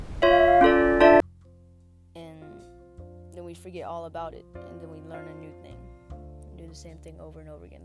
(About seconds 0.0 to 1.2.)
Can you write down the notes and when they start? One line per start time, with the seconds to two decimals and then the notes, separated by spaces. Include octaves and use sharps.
0.22 F4 C#5 E5
0.30 F5
0.39 E5
0.47 F5
0.61 C#4 F4 A4 D5
1.01 D4 F4 A4 D5 E5 A5